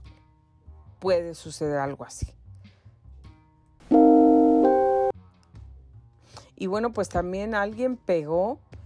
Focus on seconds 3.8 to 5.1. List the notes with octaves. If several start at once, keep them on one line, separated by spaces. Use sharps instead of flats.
C4 D#4 A#4 F5
G4 C5 G5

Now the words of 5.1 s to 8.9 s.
Y bueno, pues también alguien pegó